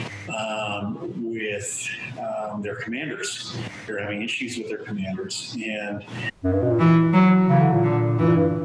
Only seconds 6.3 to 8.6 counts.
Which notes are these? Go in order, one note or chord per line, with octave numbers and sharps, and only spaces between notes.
F#2
G2
B2
A#2
E3
F#3
C#3 E3
D3
A#2
D3
G2 E3
A#2
G2